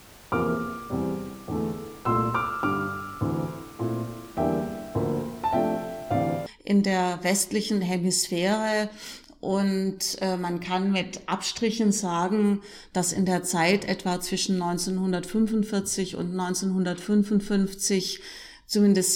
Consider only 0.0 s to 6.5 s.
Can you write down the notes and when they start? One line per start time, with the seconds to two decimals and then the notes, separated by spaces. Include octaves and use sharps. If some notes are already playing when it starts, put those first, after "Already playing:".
0.32 E2 C3 F3 A#3 E4 D6 F6
0.90 E2 C3 G3
1.48 E2 D3 A3
2.05 C2 A#2 A3 C6 E6
2.34 D6 F6
2.63 G2 D3 G3 D6 F6
3.21 D2 C3 E3
3.79 A#2 A3 C4 E4
4.37 E2 D3 G3 A#3 D4 E5 G5
4.95 D2 D3 F3 A#3
5.44 A5
5.53 C3 F3 A3 D4 E5 G5
6.10 D2 C3 E3 D5 F5